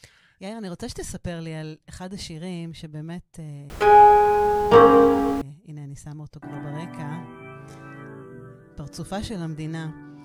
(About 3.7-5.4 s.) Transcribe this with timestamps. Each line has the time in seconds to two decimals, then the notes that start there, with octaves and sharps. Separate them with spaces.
3.81 G#3 G#5
4.71 A#3 C4 C#4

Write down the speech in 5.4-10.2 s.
הנה, אני שמה אותו כבר ברקע, פרצופה של המדינה,